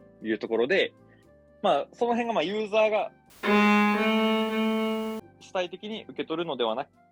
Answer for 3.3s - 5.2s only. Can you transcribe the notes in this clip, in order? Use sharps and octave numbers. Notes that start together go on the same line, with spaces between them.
G#3
A3
A3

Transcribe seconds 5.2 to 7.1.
主体的に受け取るのではなく、